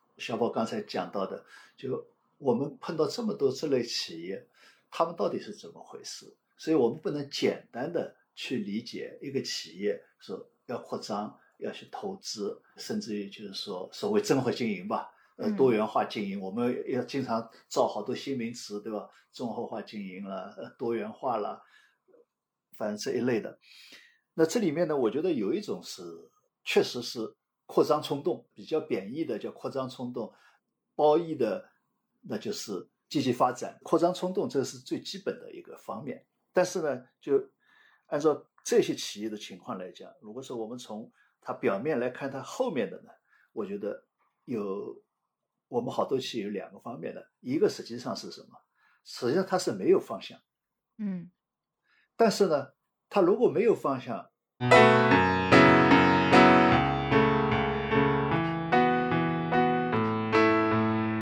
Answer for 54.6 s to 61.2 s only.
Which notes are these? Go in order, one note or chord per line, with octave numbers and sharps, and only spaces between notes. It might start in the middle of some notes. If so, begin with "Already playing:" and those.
Already playing: B2
A3 F#4 B4 E5
F#2
C#3 F#3 B3 E4
F#2
C#3 F#3 B3 E4
C#2
C#3 A3
C#2
C#3 A3
E3
B3 F#4
E3
B3 F#4
A2
A3 E4
A2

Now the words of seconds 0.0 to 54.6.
小宝刚才讲到的，就我们碰到这么多这类企业，他们到底是怎么回事？所以我们不能简单的去理解一个企业说要扩张、要去投资，甚至于就是说所谓综合经营吧。呃，多元化经营，我们要经常造好多新名词，对吧？综合化经营了，呃， 多元化了，反正这一类的。那这里面呢，我觉得有一种是，确实是扩张冲动，比较贬义的叫扩张冲动，褒义的那就是积极发展。扩张冲动这是最基本的一个方面。但是呢，就按照这些企业的情况来讲，如果说我们从它表面来看，它后面的呢，我觉得有。我们好多企业有两个方面的，一个实际上是什么？实际上它是没有方向，嗯，但是呢，它如果没有方向，